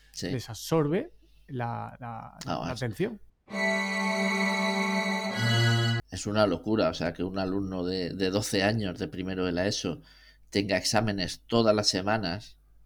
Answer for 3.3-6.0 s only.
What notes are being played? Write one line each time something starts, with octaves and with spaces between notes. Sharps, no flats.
G3 A3 B6 C#7
A#2 F#6 G#6 B6